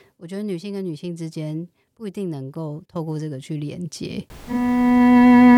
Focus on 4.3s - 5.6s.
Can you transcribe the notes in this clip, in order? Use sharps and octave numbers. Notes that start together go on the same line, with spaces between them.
B3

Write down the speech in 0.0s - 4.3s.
我觉得女性跟女性之间不一定能够透过这个去连接。